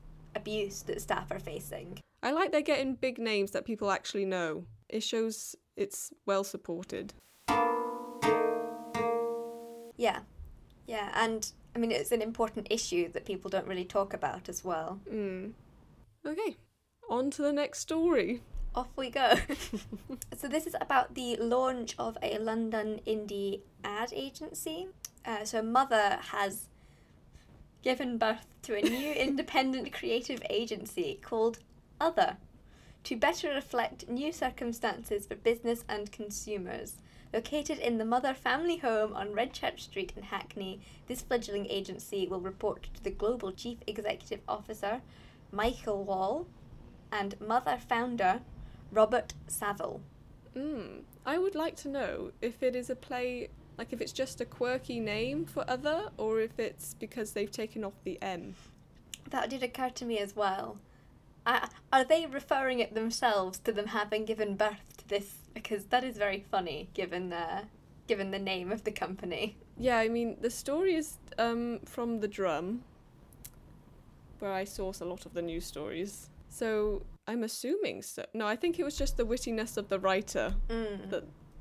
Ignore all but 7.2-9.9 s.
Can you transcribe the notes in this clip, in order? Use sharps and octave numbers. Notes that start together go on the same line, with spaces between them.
A#3 B3 D4 F4
A3 A#3 D#4
A#3